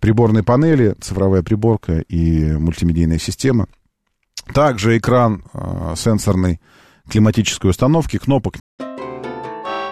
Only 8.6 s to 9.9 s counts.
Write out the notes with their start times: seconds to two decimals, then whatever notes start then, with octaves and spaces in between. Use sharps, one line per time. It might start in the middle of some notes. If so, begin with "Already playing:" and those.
8.80 C4 D#5 E5
8.98 D2 C3 C5 F#5 B5
9.24 B3 F4 A4
9.43 D#3 E3 A3
9.65 G#2 E4 G4 C#5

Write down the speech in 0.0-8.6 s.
приборные панели, цифровая приборка и мультимедийная система. Также экран э, сенсорный климатической установки, кнопок